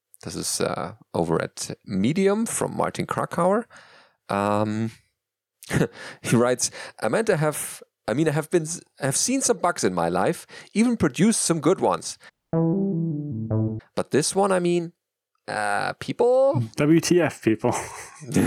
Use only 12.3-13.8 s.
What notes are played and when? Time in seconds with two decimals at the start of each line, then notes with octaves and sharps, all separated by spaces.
12.53 E3
12.73 G3
12.92 E3
13.11 D3
13.31 A2
13.50 A2